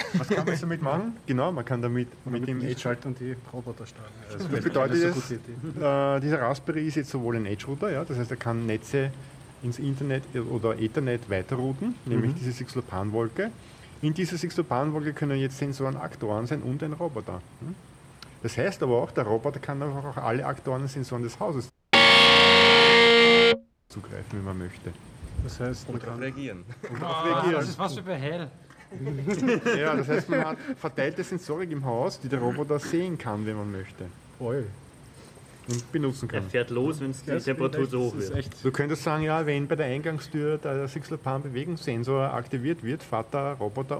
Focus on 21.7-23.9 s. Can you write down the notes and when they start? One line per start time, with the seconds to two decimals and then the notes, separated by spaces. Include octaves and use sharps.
21.94 A#3 C#5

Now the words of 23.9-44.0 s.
zugreifen, wenn man möchte. Das heißt, man Und darauf kann reagieren. Ah, das ist was wie bei Hell. Ja, das heißt, man hat verteilte Sensorik im Haus, die der Roboter sehen kann, wenn man möchte. Und benutzen Er kann. fährt los, wenn die Temperatur so hoch wird. Du könntest sagen, ja, wenn bei der Eingangstür der Sixlopan-Bewegungssensor aktiviert wird, fährt der Roboter